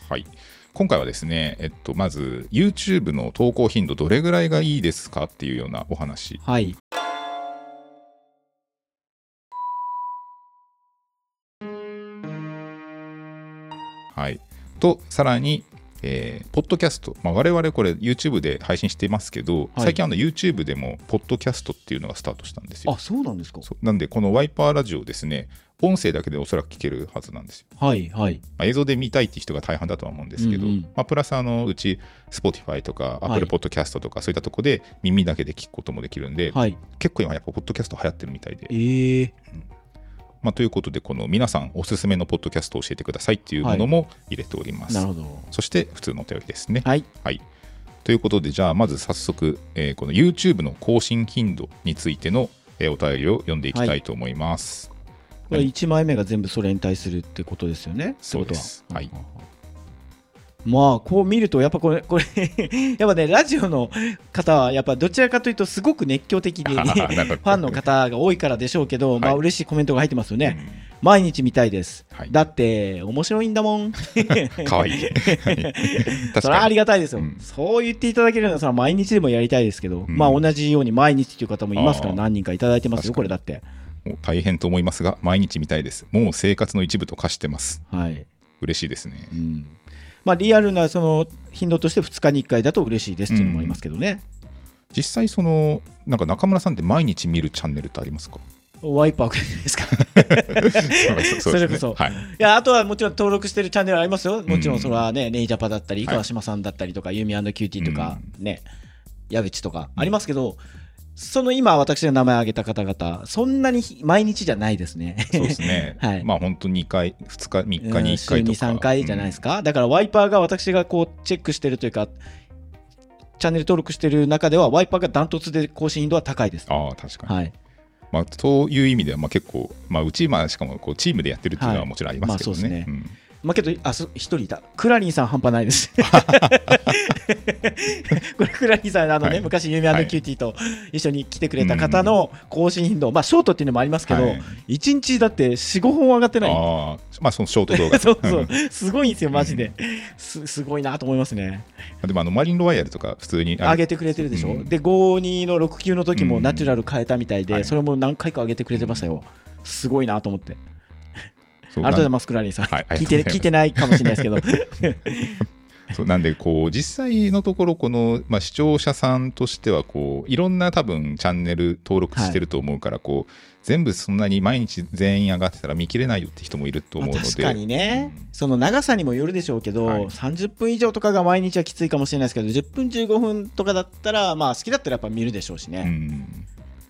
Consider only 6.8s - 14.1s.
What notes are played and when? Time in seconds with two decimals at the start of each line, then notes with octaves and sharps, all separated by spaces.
6.92 D3 C#4 F5
9.52 B5
11.61 G#3
12.23 D#3
13.71 A#5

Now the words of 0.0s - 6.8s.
はい、今回はですね、えっと、まず YouTube の投稿頻度どれぐらいがいいですかっていうようなお話、はい。